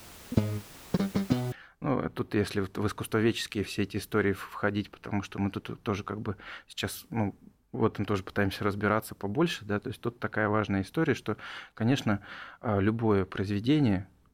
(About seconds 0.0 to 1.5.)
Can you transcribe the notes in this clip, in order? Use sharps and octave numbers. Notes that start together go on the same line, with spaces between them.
B3
G#2 G#3
F3
G2 G3
G2 G3
B2 B3